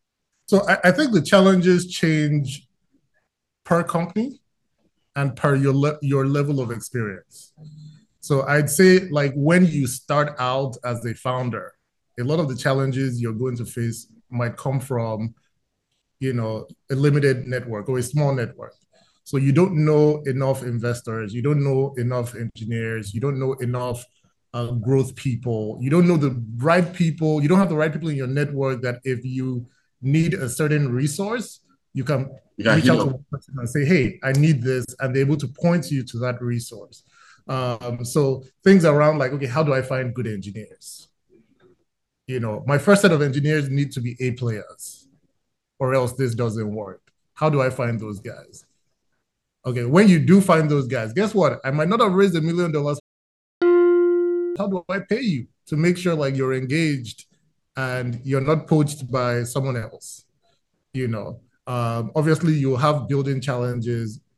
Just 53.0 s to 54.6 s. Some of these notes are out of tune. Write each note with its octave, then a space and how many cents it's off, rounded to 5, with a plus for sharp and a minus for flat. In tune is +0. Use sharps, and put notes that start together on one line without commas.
F4 +5